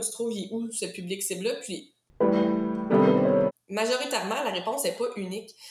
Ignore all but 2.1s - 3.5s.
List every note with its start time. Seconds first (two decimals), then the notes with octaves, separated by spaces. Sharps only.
2.20 A2 E3 G3 B4
2.90 C3 D#3 G3 B3 D4 A4
2.98 A#4
3.07 B4
3.16 C5
3.25 C#5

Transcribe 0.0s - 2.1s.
que tu trouves où ce public cible-là, puis